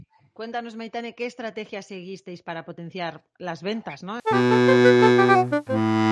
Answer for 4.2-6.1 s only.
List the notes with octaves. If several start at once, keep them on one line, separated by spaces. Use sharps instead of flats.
A4
B2 G4
A4
C5
B4
A4
G4
G4
F#4
D4
A2 C4